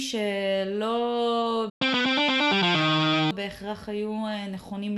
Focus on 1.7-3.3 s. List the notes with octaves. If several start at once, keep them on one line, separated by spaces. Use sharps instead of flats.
C4
B3
C4
D4
C4
D4
G3
F3
D#3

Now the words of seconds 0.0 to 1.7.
שלא